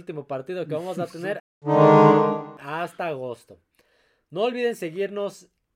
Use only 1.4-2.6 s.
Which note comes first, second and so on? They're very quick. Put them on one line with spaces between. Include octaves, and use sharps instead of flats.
D3 D#4 D#3 G#3 D4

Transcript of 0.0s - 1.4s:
último partido que vamos a tener